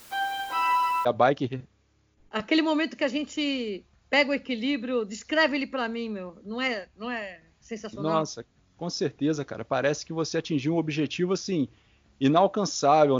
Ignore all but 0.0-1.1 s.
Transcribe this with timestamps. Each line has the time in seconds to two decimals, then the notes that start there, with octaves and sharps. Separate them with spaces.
0.12 G5
0.50 B5 E6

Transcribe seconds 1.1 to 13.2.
a bike. Aquele momento que a gente pega o equilíbrio, descreve ele para mim, meu. Não é, não é sensacional? Nossa, com certeza, cara. Parece que você atingiu um objetivo assim inalcançável,